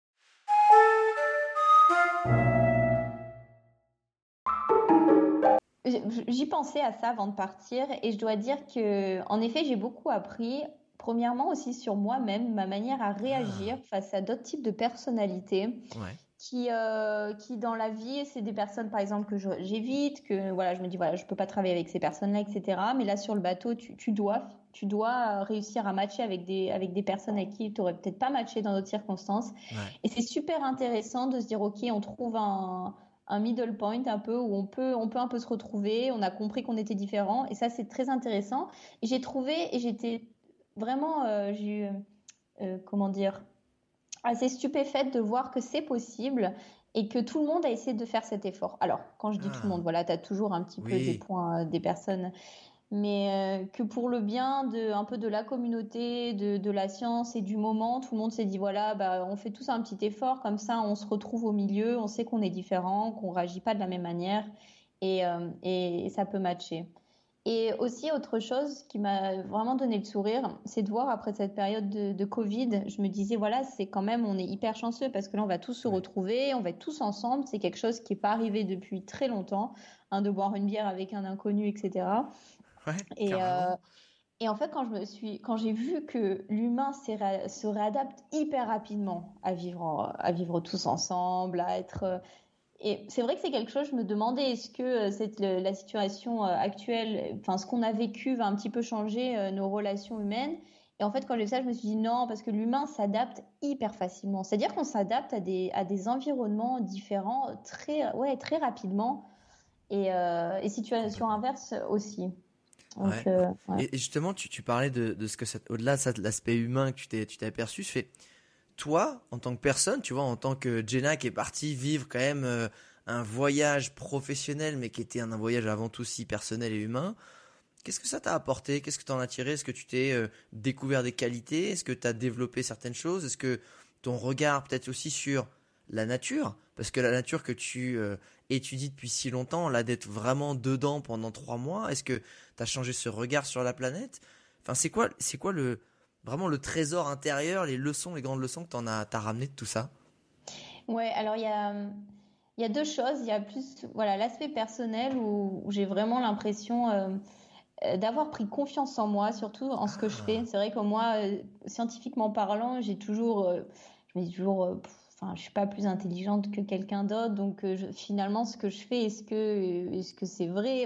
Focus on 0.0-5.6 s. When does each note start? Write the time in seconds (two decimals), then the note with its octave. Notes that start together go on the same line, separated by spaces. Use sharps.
0.48 G#5
0.71 A4
1.17 D5
1.55 D#6
1.89 F4
2.25 B1 A#2 E5
4.46 C6 D6 E6
4.69 G4 A4 A#4 A5 E6
4.89 D#4 E4 G#5 A#5
5.08 D#4 G4 A4 C#5
5.43 C5 D5 E5 G5 G#5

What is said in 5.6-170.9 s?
J'y pensais à ça avant de partir et je dois dire que, en effet, j'ai beaucoup appris. Premièrement aussi sur moi-même, ma manière à réagir ah. face à d'autres types de personnalités. Ouais. Qui, euh, qui dans la vie, c'est des personnes par exemple que j'évite, que voilà, je me dis voilà, je peux pas travailler avec ces personnes-là, etc. Mais là sur le bateau, tu, tu dois, tu dois réussir à matcher avec des avec des personnes avec qui tu aurais peut-être pas matché dans d'autres circonstances. Ouais. Et c'est super intéressant de se dire ok, on trouve un un middle point un peu où on peut on peut un peu se retrouver on a compris qu'on était différents et ça c'est très intéressant et j'ai trouvé et j'étais vraiment euh, j'ai eu euh, comment dire assez stupéfaite de voir que c'est possible et que tout le monde a essayé de faire cet effort. Alors, quand je dis tout le ah. monde, voilà, tu as toujours un petit peu des points euh, des personnes mais euh, que pour le bien de un peu de la communauté, de, de la science et du moment, tout le monde s'est dit voilà, bah on fait tous un petit effort comme ça, on se retrouve au milieu, on sait qu'on est différent, qu'on réagit pas de la même manière et, euh, et ça peut matcher. Et aussi autre chose qui m'a vraiment donné le sourire, c'est de voir après cette période de, de Covid, je me disais voilà, c'est quand même on est hyper chanceux parce que là on va tous se retrouver, on va être tous ensemble, c'est quelque chose qui est pas arrivé depuis très longtemps, hein, de boire une bière avec un inconnu, etc et, euh, et en fait, quand je me suis, quand j'ai vu que l'humain se réadapte hyper rapidement à vivre, à vivre tous ensemble, à être et c'est vrai que c'est quelque chose, je me demandais, est-ce que euh, cette, la situation actuelle, enfin ce qu'on a vécu va un petit peu changer nos relations humaines? Et en fait, quand j'ai vu ça, je me suis dit non, parce que l'humain s'adapte hyper facilement. C'est-à-dire qu'on s'adapte à des, à des environnements différents très, ouais, très rapidement. Et, euh, et situation inverse aussi. Euh, et, justement, tu, tu parlais de, de ce que au-delà de l'aspect humain que tu t'es tu t'es aperçu, fais toi en tant que personne, tu vois, en tant que Jenna qui est partie vivre quand même euh, un voyage professionnel, mais qui était un, voyage avant tout si personnel et humain. Qu'est-ce que ça t'a apporté? Qu'est-ce que t'en as tiré? Est-ce que tu t'es euh, découvert des qualités? Est-ce que t'as développé certaines choses? Est-ce que ton regard peut-être aussi sur la nature, parce que la nature que tu euh, étudies depuis si longtemps, là d'être vraiment dedans pendant trois mois, est-ce que tu as changé ce regard sur la planète? Enfin, c'est quoi, c'est quoi le vraiment le trésor intérieur, les leçons, les grandes leçons que t'en as, t'as ramené de tout ça? Ouais, alors il y a y a deux choses. Il y a plus voilà l'aspect personnel où, j'ai vraiment l'impression euh, euh, d'avoir pris confiance en moi, surtout en ce que je ah. fais. C'est vrai que moi, scientifiquement parlant, j'ai toujours, je me dis toujours, enfin, je suis pas plus intelligente que quelqu'un d'autre, donc euh, finalement, ce que je fais, est-ce que est-ce que c'est vrai?